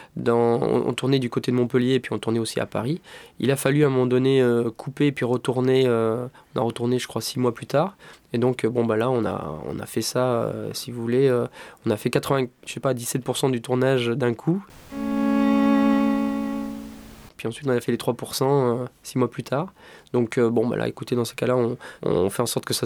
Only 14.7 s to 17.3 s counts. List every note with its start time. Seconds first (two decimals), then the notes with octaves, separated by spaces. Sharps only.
14.94 A3 C#4